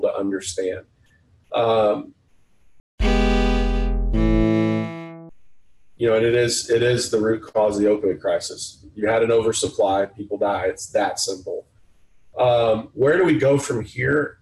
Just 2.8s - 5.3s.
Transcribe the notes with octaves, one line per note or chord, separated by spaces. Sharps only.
F1 G#3 B3 G4
A2 E3